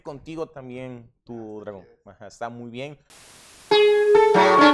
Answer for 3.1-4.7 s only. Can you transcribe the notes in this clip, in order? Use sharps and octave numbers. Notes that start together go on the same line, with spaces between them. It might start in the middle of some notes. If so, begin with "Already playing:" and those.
G#4
A4
A2 F#3
C#4 D4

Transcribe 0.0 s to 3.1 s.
contigo también tu dragón. Ajá, está muy bien.